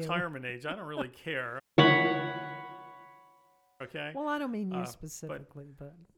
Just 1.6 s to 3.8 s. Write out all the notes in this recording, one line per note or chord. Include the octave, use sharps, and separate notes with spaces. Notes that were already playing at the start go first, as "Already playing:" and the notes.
C#5 F#5 B5